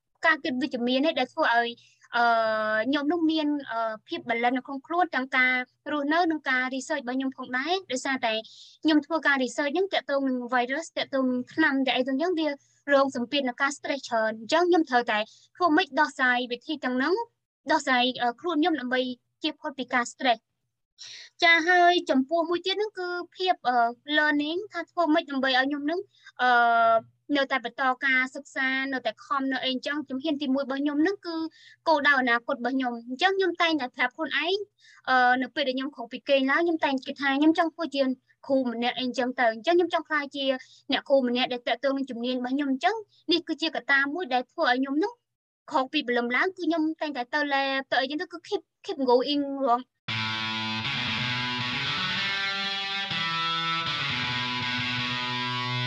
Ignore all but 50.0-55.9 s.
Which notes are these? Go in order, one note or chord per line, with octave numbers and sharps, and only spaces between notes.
A2
C#3
B2
A2
B2
B2
C#3
D3
F#3
A3
G3
E3
D3
C#3
B2
B2
B2
B2
B2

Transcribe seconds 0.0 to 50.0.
ការគិតវិជ្ជមាននេះដែលធ្វើឲ្យអឺខ្ញុំនោះមានភាពបលិននៅក្នុងខ្លួនទាំងការ រស់នៅនិងការ research របស់ខ្ញុំផងដែរដោយសារតែ ខ្ញុំធ្វើការ research ហ្នឹងតកតងនឹង virus តកតងនឹងថ្នាំតែអីទៅអញ្ចឹងវា រងសម្ពាធនឹងការ stress ច្រើនអញ្ចឹងខ្ញុំត្រូវតែ ធ្វើម៉េចដោះស្រាយវិធីទាំងហ្នឹងដោះស្រាយខ្លួនខ្ញុំដើម្បី ជៀសផុតពីការ stress ចាហើយចំពោះមួយទៀតហ្នឹងគឺភាព learning ថាធ្វើម៉េចដើម្បីឲ្យខ្ញុំនឹង អឺ នៅតែបន្តការសិក្សានៅតែខំនៅអីអញ្ចឹងជំហានទី1របស់ខ្ញុំហ្នឹងគឺ គោលដៅអនាគតរបស់ខ្ញុំអញ្ចឹងខ្ញុំតែងតែប្រាប់ខ្លួនឯងអឺនៅពេលដែលខ្ញុំខុសពីគេឡើងខ្ញុំតែងគិតថាខ្ញុំចង់ធ្វើជាគ្រូម្នាក់អីអញ្ចឹងទៅអញ្ចឹងខ្ញុំចង់ខ្លាចជាអ្នកគ្រូម្នាក់ដែលតេតទៅនឹងជំនាញរបស់ខ្ញុំអញ្ចឹងនេះគឺជាកត្តាមួយដែលធ្វើឲ្យខ្ញុំនោះ ខកពីព្រលឹមឡើងគឺខ្ញុំតែងតែទៅ lab ទៅអីចឹងទៅគឺ keep keep going រង